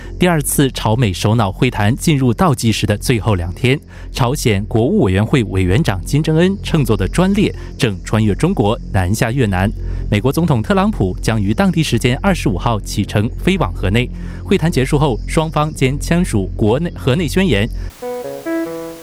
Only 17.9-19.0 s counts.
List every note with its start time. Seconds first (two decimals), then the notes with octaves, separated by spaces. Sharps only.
18.02 B3
18.24 C#3
18.46 E4
18.66 E3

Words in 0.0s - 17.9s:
第二次朝美首脑会谈进入倒计时的最后两天，朝鲜国务委员会委员长金正恩乘坐的专列正穿越中国南下越南。美国总统特朗普将于当地时间二十五号启程飞往河内。会谈结束后，双方将签署国内河内宣言。